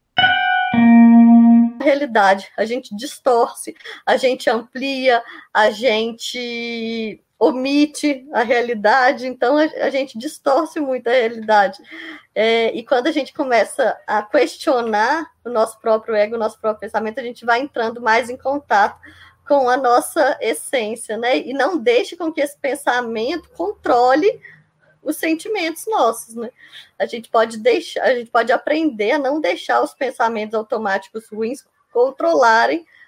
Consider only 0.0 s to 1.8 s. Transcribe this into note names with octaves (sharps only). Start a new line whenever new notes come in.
F#5 G5
A#3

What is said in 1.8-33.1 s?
realidade. A gente distorce, a gente amplia, a gente omite a realidade, então a, gente distorce muito a realidade. É, e quando a gente começa a questionar o nosso próprio ego, o nosso próprio pensamento, a gente vai entrando mais em contato com a nossa essência, né? E não deixe com que esse pensamento controle os sentimentos nossos, né? A gente pode deixar, a gente pode aprender a não deixar os pensamentos automáticos ruins controlarem